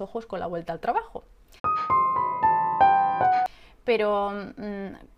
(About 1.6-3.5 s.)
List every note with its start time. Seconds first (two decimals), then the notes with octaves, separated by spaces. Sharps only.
1.64 D#6
1.90 C6
2.16 B5
2.43 A5
2.81 G5
3.21 F#5